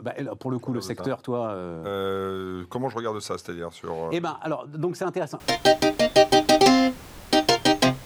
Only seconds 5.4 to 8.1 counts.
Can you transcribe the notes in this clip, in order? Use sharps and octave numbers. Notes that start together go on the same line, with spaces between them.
F4 A#4
D#4 G4
D#4 G4
A#3 D#4
D#4 G4
D#4 G4
D#4 G4
G4
C4 F4
D#4 G4
F4 A#4
D#4 G4
C3 F3